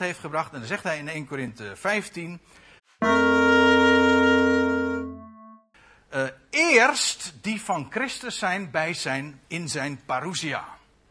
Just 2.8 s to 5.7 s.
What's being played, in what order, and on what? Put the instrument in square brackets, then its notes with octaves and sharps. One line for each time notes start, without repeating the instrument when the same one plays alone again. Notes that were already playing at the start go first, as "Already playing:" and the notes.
[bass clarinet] F2 [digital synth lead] A3 [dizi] A#4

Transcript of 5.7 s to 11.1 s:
Uh, eerst die van Christus zijn bij zijn, in zijn parousia.